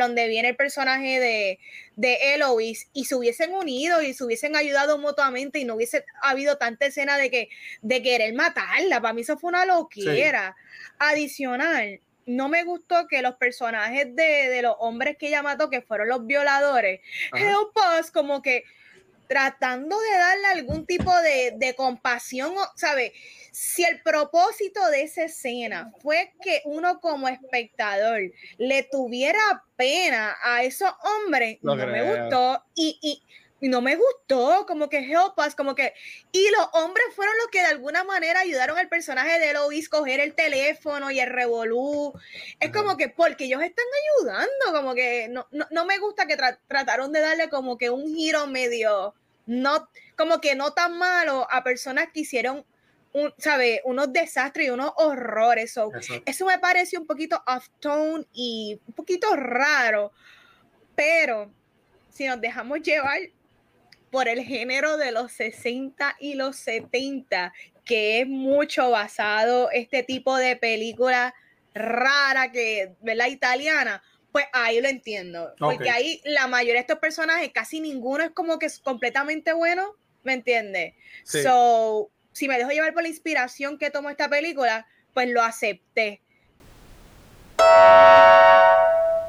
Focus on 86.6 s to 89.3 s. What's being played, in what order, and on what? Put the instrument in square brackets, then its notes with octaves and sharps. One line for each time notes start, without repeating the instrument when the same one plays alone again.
[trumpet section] C#5 F#5 A#5 [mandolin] E5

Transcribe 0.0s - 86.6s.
donde viene el personaje de, de Eloise y se hubiesen unido y se hubiesen ayudado mutuamente y no hubiese habido tanta escena de que de querer matarla. Para mí eso fue una loquera. Adicional, no me gustó que los personajes de, los hombres que ella mató, que fueron los violadores, help us, como que tratando de darle algún tipo de, de compasión, ¿sabes? Si el propósito de esa escena fue que uno como espectador le tuviera pena a esos hombres, no, me gustó. Y, y, no me gustó, como que help us, como que. Y los hombres fueron los que de alguna manera ayudaron al personaje de Lois coger el teléfono y el revolú. Es como que porque ellos están ayudando, como que no, no, me gusta que trataron de darle como que un giro medio, no, como que no tan malo a personas que hicieron un, ¿sabe? unos desastres y unos horrores. eso me parece un poquito off-tone y un poquito raro, pero si nos dejamos llevar por el género de los 60 y los 70, que es mucho basado este tipo de película rara que, ¿verdad? Italiana, pues ahí lo entiendo. Porque ahí la mayoría de estos personajes, casi ninguno es como que es completamente bueno, ¿me entiendes? So, si me dejo llevar por la inspiración que tomó esta película, pues lo acepté.